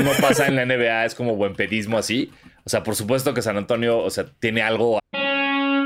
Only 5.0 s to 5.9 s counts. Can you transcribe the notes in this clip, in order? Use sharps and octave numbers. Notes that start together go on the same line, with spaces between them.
C#4